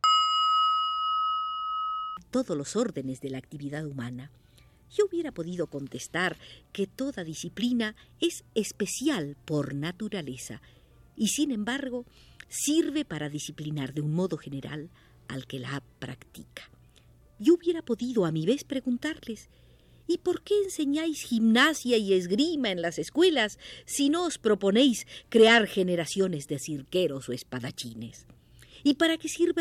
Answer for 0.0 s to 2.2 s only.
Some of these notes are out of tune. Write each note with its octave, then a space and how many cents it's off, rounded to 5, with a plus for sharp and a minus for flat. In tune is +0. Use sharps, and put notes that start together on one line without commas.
D#6 +45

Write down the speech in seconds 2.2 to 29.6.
todos los órdenes de la actividad humana. Yo hubiera podido contestar que toda disciplina es especial por naturaleza y sin embargo sirve para disciplinar de un modo general al que la practica. Yo hubiera podido a mi vez preguntarles ¿Y por qué enseñáis gimnasia y esgrima en las escuelas si no os proponéis crear generaciones de cirqueros o espadachines? ¿Y para qué sirve